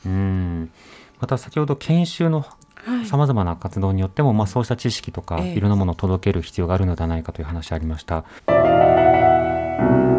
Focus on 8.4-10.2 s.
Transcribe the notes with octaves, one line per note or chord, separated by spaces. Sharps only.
E2 B2 D5 E5
D#5 F5
E5 F#5
E5 F#5
E5 F#5
C2 B2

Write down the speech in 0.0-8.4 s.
うん。また先ほど研修のさまざまな活動によっても、まあ、そうした知識とか、ええいろんなものを届ける必要があるのではないかという話ありました。